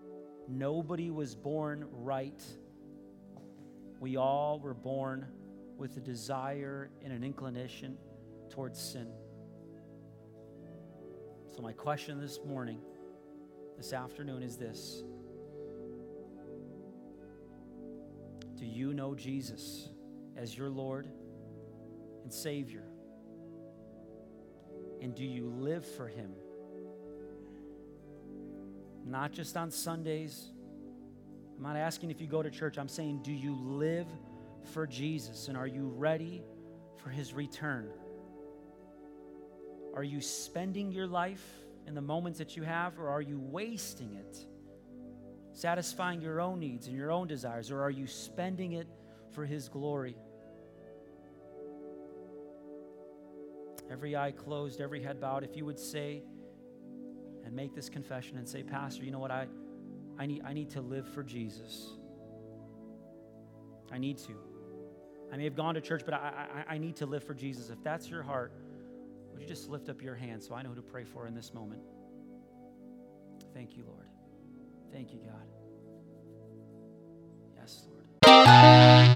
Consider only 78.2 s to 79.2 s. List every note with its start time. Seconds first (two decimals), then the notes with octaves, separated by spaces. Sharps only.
78.23 C4 G4 A#4 C5 D#5
78.46 B2 F#5 G#5 A5
78.62 D#4